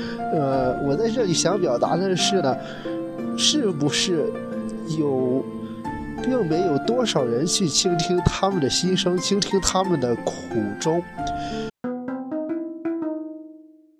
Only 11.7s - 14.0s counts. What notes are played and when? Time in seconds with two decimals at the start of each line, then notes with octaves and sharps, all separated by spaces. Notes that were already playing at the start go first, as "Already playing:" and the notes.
11.84 B3
12.08 C4
12.32 D#4
12.49 E4
12.85 E4
13.02 D#4